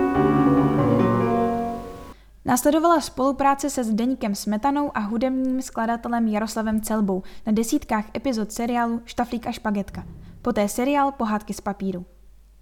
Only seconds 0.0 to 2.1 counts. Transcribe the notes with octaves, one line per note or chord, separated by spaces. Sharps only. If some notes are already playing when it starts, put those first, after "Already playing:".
Already playing: B3 C#4 F#4
D2 G4
C#3
B4
D2
A#2 C#5
B4
C#5
F#3
B4
A#3